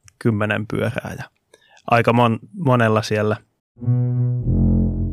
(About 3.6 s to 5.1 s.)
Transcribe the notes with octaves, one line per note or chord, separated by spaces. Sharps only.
B2
F1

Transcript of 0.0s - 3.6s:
kymmenen pyörää ja aika mon, monella siellä